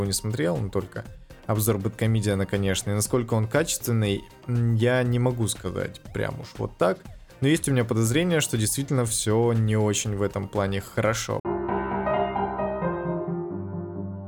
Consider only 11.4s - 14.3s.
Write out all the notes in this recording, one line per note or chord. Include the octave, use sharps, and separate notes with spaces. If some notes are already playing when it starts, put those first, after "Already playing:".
C2 F4
C2
C2
D#5
C2 F5
C2 G5
C2 D#5
F3 C5
F3 D#4
F4
F3 G4
G2
F3
G2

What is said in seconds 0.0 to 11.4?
не смотрел, но только обзор Бэткомедиана, конечно. И насколько он качественный, я не могу сказать прям уж вот так. Но есть у меня подозрение, что действительно все не очень в этом плане хорошо,